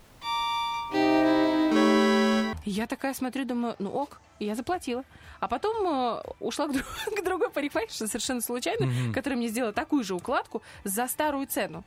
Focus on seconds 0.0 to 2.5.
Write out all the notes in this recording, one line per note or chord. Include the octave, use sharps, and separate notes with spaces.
A#5 D6
C3 D#4 G4
E4
A3 G4 C#5 G5 B5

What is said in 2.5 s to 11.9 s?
Я такая смотрю, думаю, ну ок, и я заплатила. А потом э, ушла к, друг- к другой парикмахерше совершенно случайно, Мгм. которая мне сделала такую же укладку за старую цену.